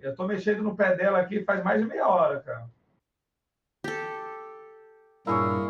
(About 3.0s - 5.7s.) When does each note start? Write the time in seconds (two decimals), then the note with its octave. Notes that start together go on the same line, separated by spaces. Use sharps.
3.84 G4 A4
5.27 G2 A#2 A#3 D4 E4 G#4 C#5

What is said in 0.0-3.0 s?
Eu tô mexendo no pé dela aqui faz mais de meia hora, cara.